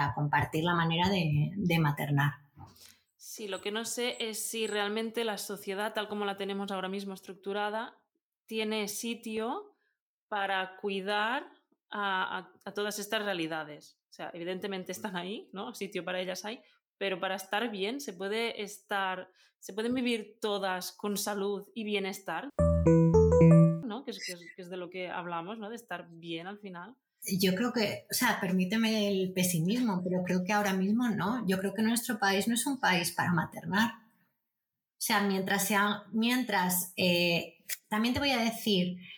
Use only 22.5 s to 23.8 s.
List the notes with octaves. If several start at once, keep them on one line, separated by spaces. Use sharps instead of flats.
E2 D5
E3 B4
E2 A4
B4
E3
D5